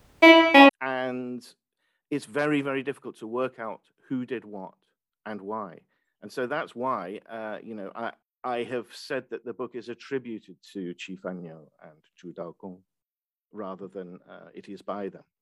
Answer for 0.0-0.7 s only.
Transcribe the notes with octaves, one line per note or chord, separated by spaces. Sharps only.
E4
C#4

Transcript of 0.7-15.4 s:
And it's very, very difficult to work out who did what and why. And so that's why, uh, you know, I, I have said that the book is attributed to Qi Fengyou and Zhu Daogong rather than uh, it is by them.